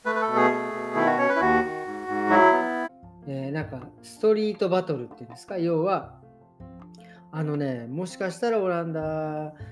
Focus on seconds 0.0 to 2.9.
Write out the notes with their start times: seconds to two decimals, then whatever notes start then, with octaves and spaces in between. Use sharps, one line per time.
0.05 A3 B4
0.15 B4
0.21 A4
0.28 B2
0.36 G#4
0.51 A3
0.73 B2
0.95 D#3 E4
1.06 F#4
1.18 C#4 C#5
1.29 B4
1.36 E4
1.40 D#2 F#4
1.63 D#3
1.86 G#2
2.08 G#2
2.29 F#3 E4
2.52 B3